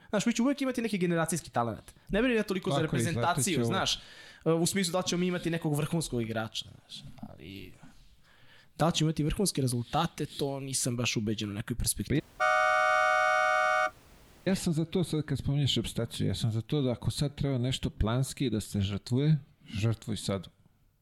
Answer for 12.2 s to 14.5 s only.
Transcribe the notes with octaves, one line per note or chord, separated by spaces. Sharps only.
D#5 F#5 D6 F6